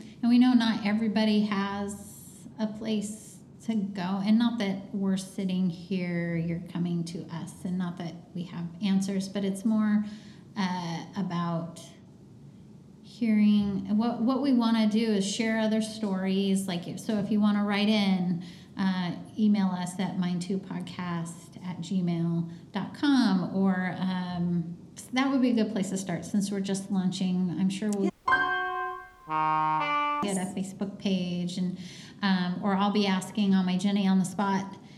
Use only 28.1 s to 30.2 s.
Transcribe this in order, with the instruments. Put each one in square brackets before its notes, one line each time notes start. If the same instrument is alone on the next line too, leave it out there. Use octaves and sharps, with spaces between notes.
[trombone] F#4 [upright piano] C6 G6
[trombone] D#3
D4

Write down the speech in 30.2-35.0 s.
Yes. get a facebook page and um, or i'll be asking on my jenny on the spot